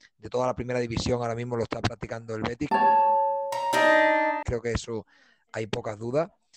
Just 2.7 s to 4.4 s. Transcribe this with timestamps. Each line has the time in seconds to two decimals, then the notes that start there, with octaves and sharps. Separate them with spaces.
2.71 C#5 A5
3.52 A#5
3.73 D4 D#4 D#5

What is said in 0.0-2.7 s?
de toda la primera división. Ahora mismo lo está practicando el Betis.